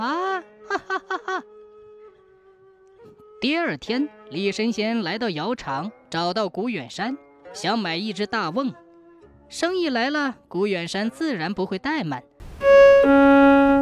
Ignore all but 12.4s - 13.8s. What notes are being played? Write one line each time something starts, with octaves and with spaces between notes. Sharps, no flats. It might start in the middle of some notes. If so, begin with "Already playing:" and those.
C#5
C#4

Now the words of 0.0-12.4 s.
啊，哈哈哈哈！”第二天，李神仙来到窑厂，找到古远山，想买一只大瓮。生意来了，古远山自然不会怠慢，